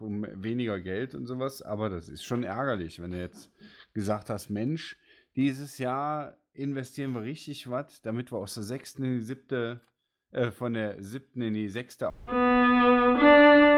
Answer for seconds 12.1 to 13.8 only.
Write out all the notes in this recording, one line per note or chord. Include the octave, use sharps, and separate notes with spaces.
B3
D4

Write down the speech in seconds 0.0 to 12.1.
um weniger Geld und sowas, aber das ist schon ärgerlich, wenn du jetzt gesagt hast, Mensch, dieses Jahr investieren wir richtig was, damit wir aus der sechsten in die siebte, äh, von der siebten in die sechste